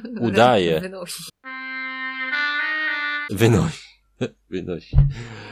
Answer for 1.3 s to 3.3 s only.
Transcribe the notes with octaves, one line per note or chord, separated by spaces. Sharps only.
C4
D4
D#4
D4